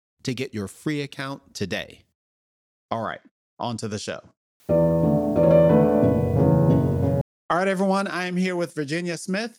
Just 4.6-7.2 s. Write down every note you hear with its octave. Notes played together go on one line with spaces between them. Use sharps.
E2 D5
D3 A3
E2 D5
C#5
D5
D3 A3 B4
F#1
E2 C#3
F#1
C#3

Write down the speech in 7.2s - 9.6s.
All right, everyone, I am here with Virginia Smith.